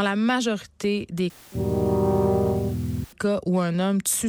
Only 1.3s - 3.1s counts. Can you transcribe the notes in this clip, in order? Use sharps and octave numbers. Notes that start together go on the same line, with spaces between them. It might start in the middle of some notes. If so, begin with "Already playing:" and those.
E2 G#2 B2 D#3 G3 F#4